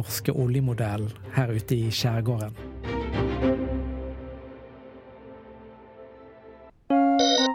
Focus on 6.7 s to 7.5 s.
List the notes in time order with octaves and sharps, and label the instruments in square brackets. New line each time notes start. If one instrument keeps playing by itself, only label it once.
[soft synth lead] C#4 [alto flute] F5
[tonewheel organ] B4 D#5 F#5
[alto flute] C4 [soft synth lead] A#5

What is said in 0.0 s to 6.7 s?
norske oljemodellen her ute i skjærgården.